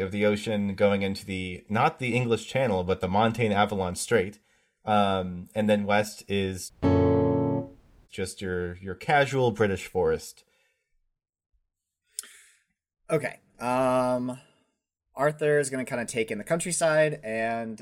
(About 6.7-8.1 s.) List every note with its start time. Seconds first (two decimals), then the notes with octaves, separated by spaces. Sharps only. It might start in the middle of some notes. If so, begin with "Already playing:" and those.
6.83 F#2 A#2 D3 C#4 A4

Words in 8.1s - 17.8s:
just your your casual British forest. Okay. Um, Arthur is going to kind of take in the countryside and